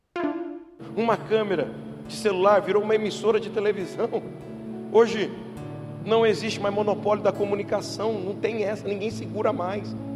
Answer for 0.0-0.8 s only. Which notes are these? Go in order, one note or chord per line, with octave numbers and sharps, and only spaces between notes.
D4 E4 F4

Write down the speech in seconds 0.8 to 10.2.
uma câmera de celular, virou uma emissora de televisão. Hoje não existe mais monopólio da comunicação, não tem essa, ninguém segura mais.